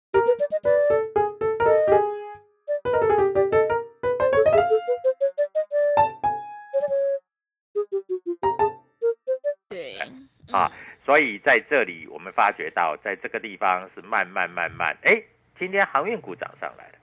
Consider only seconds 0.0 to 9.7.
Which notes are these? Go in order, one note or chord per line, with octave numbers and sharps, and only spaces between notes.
G4 A#4
B4
D5
D#5
B4 D5
A4
G#4
A4
A#4
A4 D#5
G4
G#4
D5
B4
A#4 D#5
A4
G#4
G4
G4 D5
A4 D#5
A#4
B4
C5 D5
C#5
A4
D#5
G#4 E5
F5
A4
B4
C5
C#5
D5
D#5
D5
A5
G#5
C#5
D5
C#5
G#4
G4
F#4
F4
G4 A#5
G#4 A5
A#4
C5
D5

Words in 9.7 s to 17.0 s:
对，啊，所以在这里我们发觉到，在这个地方是慢慢慢慢，哎，今天航运股涨上来了。